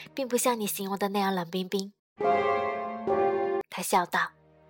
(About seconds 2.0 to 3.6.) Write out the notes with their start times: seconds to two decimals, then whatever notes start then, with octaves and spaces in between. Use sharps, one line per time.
2.21 G4 G#4 C5 C#5 F5
2.61 A3
3.07 F4 G4 C#5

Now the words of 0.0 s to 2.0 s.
并不像你形容的那样冷冰冰。